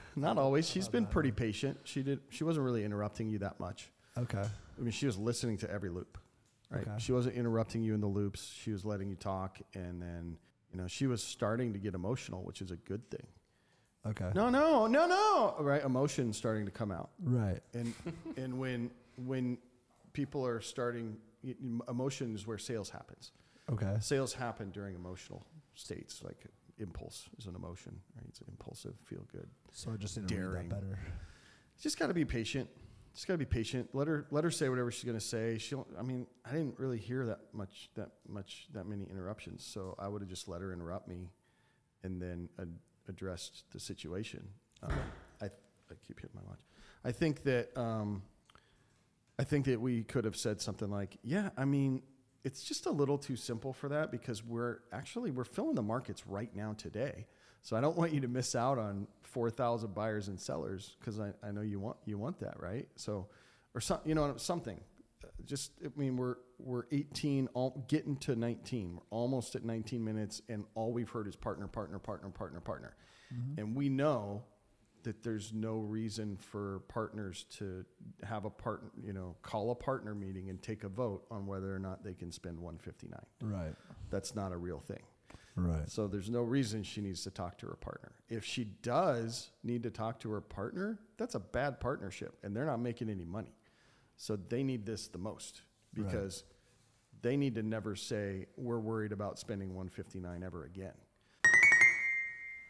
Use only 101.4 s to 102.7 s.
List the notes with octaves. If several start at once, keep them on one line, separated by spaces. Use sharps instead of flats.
A#6
B6
C#7
A#6
C7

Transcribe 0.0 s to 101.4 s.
Not always. She's been pretty patient. She did. She wasn't really interrupting you that much. okay. I mean, she was listening to every loop, right? Okay. She wasn't interrupting you in the loops. She was letting you talk, and then you know she was starting to get emotional, which is a good thing. Okay. No, no, no, no. Right, emotion starting to come out, Right. and and when when people are starting, emotion is where sales happens. Okay. Sales happen during emotional states, like impulse is an emotion, right? It's an impulsive, feel good. So I just need to Daring. read that better. just got to be patient. Just got to be patient. Let her let her say whatever she's going to say. She I mean, I didn't really hear that much that much that many interruptions, so I would have just let her interrupt me, and then ad- addressed the situation. Um, I I keep hitting my watch. I think that um, I think that we could have said something like, "Yeah, I mean." It's just a little too simple for that because we're actually we're filling the markets right now today. So I don't want you to miss out on 4,000 buyers and sellers because I, I know you want you want that, right? So, or some, you know, something. Just, I mean, we're we're 18, all, getting to 19. We're almost at 19 minutes, and all we've heard is partner, partner, partner, partner, partner, mm-hmm. and we know that there's no reason for partners to have a partner, you know, call a partner meeting and take a vote on whether or not they can spend 159. Right. That's not a real thing. Right. So there's no reason she needs to talk to her partner. If she does need to talk to her partner, that's a bad partnership and they're not making any money. So they need this the most Right. because they need to never say we're worried about spending 159 ever again.